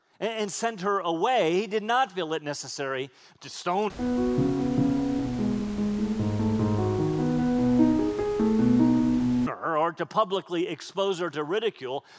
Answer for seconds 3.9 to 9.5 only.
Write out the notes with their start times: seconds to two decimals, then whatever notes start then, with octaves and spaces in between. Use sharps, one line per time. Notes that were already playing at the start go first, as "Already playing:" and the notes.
3.99 B3
4.18 F#4
4.38 C#3
4.59 B3
4.78 C#3
4.99 B3
5.18 B2
5.39 G#3
5.59 G#3
5.78 G#3
5.98 A3
6.19 G#2
6.39 A3
6.59 G#2
6.78 F#4
6.98 D#3
7.19 B3
7.39 B3
7.58 B2
7.79 D#4
7.99 G#4
8.19 G#4
8.39 A3
8.59 B2
8.79 D#4
9.00 B2
9.20 B2